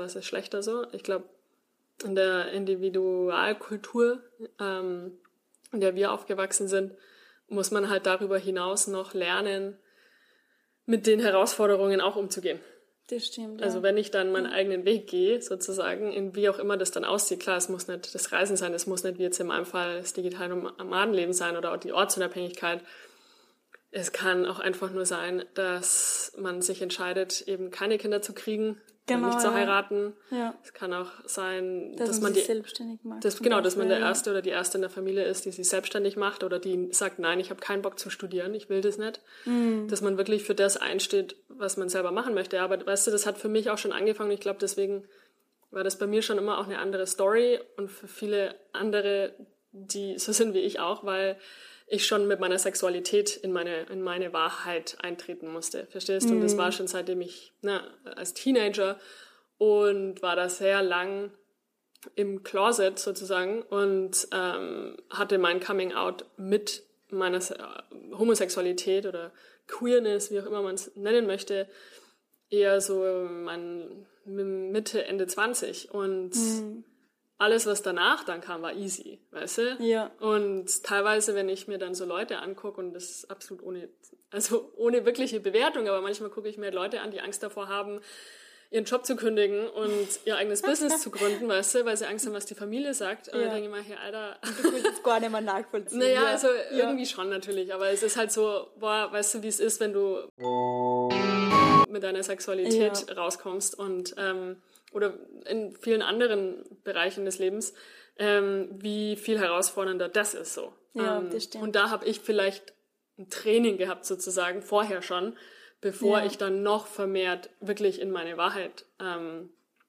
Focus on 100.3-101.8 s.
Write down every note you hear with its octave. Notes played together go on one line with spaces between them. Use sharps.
B2 B4 A5
G3 G#4 E6
E2 G#2 D#3 C4 G#4 C#5 C#6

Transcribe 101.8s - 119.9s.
mit deiner Sexualität ja. rauskommst und ähm, oder in vielen anderen Bereichen des Lebens ähm, wie viel herausfordernder das ist so. Ja, ähm, das stimmt. Und da habe ich vielleicht ein Training gehabt sozusagen vorher schon, bevor ja. ich dann noch vermehrt wirklich in meine Wahrheit ähm,